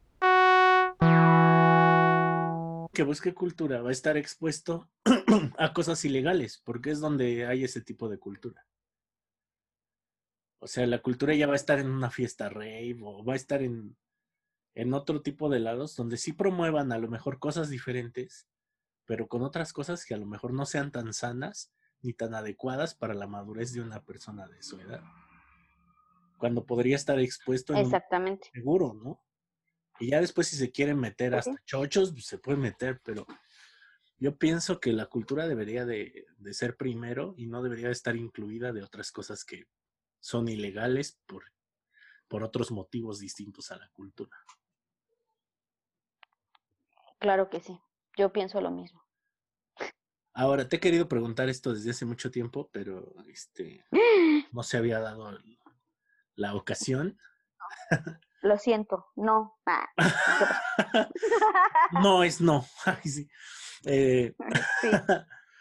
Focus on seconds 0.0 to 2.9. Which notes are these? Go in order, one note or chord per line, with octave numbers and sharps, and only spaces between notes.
F#4
E3 F#4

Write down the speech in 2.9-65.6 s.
que busque cultura va a estar expuesto a cosas ilegales, porque es donde hay ese tipo de cultura. O sea, la cultura ya va a estar en una fiesta rave o va a estar en, en otro tipo de lados donde sí promuevan a lo mejor cosas diferentes, pero con otras cosas que a lo mejor no sean tan sanas ni tan adecuadas para la madurez de una persona de su edad. Cuando podría estar expuesto en un seguro, ¿no? Y ya después si se quieren meter Pues hasta chochos, pues se puede meter, pero yo pienso que la cultura debería de, de ser primero y no debería de estar incluida de otras cosas que son ilegales por, por otros motivos distintos a la cultura. Claro que sí. Yo pienso lo mismo. Ahora, te he querido preguntar esto desde hace mucho tiempo, pero este no se había dado el- la ocasión. Lo siento. No. Ah. No es no. Ay, sí. Eh, Sí.